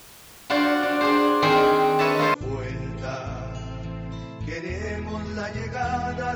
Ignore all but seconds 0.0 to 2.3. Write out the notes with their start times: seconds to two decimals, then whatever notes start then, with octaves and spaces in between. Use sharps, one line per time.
0.50 D4 F4 F#4 C5 D5
0.83 D4
1.01 D4 G#4 C5
1.42 D#3 C4 D4 G#4 A#4 C5
1.99 B4 C#5 D#5 E5 A5
2.19 F4 A#4 C5 D#5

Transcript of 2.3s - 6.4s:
vuelta. Queremos la llegada